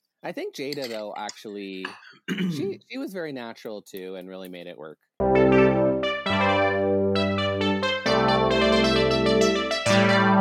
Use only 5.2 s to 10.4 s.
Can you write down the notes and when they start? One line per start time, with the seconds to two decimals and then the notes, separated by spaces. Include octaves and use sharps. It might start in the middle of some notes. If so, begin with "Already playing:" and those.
Already playing: C2 C3 G3
5.35 A4
5.52 G4
5.58 A4
6.03 D5
6.26 G3 E5
6.30 G2 D5
6.41 C5
6.49 D5
7.15 E5
7.38 D5
7.61 A4
7.83 C5
8.06 C2 C3 A3 D5
8.28 D5
8.50 C5
8.61 D5
8.72 C5
8.84 E5
8.96 D5
9.11 E5
9.26 D5
9.41 E5
9.55 D5
9.71 E5
9.86 A2 G3 D5
10.09 D5